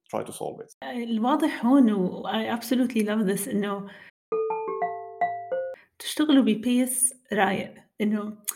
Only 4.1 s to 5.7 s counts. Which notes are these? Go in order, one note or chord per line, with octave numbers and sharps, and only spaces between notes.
A4
A5
G4
F5
F5
C5